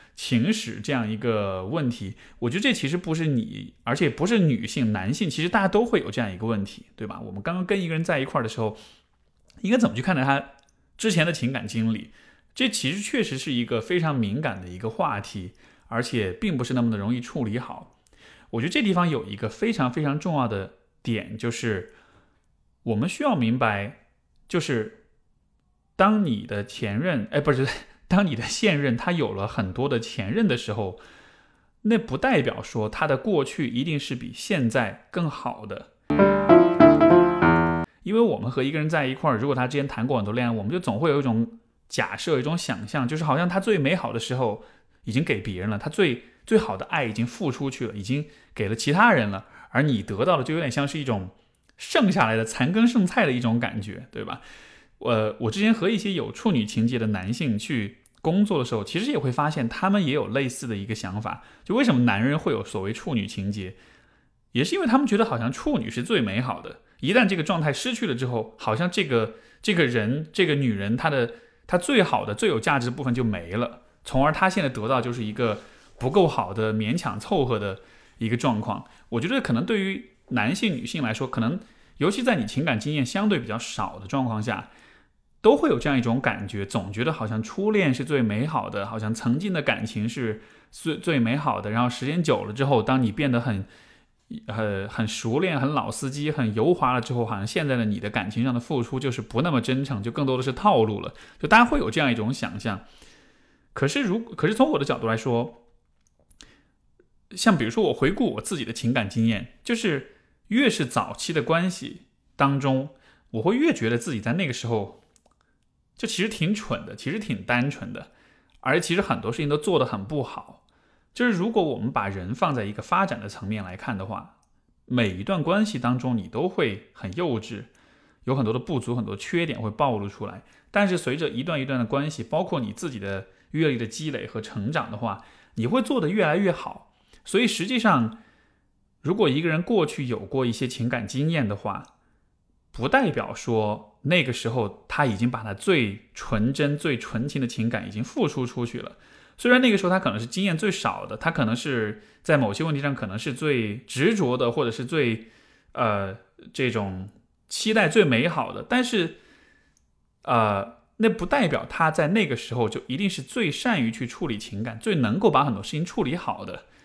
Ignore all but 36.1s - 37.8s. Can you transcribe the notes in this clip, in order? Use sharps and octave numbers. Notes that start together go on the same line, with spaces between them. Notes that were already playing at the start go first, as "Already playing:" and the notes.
Already playing: D2
G3
F3 E4
D2 E4
E4
F3
E2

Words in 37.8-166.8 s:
因为我们和一个人在一块儿，如果他之前谈过很多恋爱，我们就总会有一种假设、一种想象，就是好像他最美好的时候已经给别人了，他最最好的爱已经付出去了，已经给了其他人了，而你得到的就有点像是一种剩下来的残羹剩菜的一种感觉，对吧？我我之前和一些有处女情节的男性去工作的时候，其实也会发现他们也有类似的一个想法。就为什么男人会有所谓处女情节，也是因为他们觉得好像处女是最美好的。一旦这个状态失去了之后，好像这个这个人这个女人她的她最好的最有价值的部分就没了，从而她现在得到就是一个不够好的勉强凑合的一个状况。我觉得可能对于男性女性来说，可能尤其在你情感经验相对比较少的状况下。都会有这样一种感觉，总觉得好像初恋是最美好的，好像曾经的感情是最最美好的。然后时间久了之后，当你变得很、很、很熟练、很老司机、很油滑了之后，好像现在的你的感情上的付出就是不那么真诚，就更多的是套路了。就大家会有这样一种想象。可是如可是从我的角度来说，像比如说我回顾我自己的情感经验，就是越是早期的关系当中，我会越觉得自己在那个时候就其实挺蠢的，其实挺单纯的，而其实很多事情都做得很不好。就是如果我们把人放在一个发展的层面来看的话，每一段关系当中你都会很幼稚，有很多的不足，很多缺点会暴露出来。但是随着一段一段的关系，包括你自己的阅历的积累和成长的话，你会做得越来越好。所以实际上，如果一个人过去有过一些情感经验的话，不代表说那个时候他已经把他最纯真、最纯情的情感已经付出出去了。虽然那个时候他可能是经验最少的，他可能是在某些问题上可能是最执着的，或者是最，呃，这种期待最美好的，但是，呃，那不代表他在那个时候就一定是最善于去处理情感、最能够把很多事情处理好的。